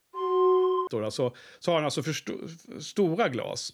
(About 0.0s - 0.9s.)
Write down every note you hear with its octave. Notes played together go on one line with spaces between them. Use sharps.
F#4 C6